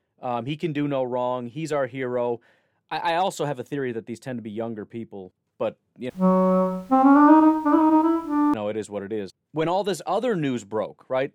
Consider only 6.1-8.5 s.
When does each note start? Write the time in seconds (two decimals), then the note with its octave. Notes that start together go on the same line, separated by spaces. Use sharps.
6.17 F#3
6.91 C4
7.04 C#4
7.16 D4
7.28 D#4
7.41 D#4
7.65 D4
7.73 E4
7.79 D#4
7.91 D#4
8.03 E4
8.22 D4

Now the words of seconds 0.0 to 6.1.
Um, he can do no wrong. He's our hero. I, I also have a theory that these tend to be younger people, but you